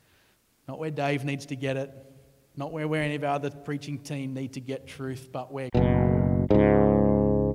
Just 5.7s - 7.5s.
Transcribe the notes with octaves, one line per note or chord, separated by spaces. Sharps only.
F#1 B2
C#2 G#2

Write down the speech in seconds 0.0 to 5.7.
Not where Dave needs to get it, not where, where any of our other preaching team need to get truth, but where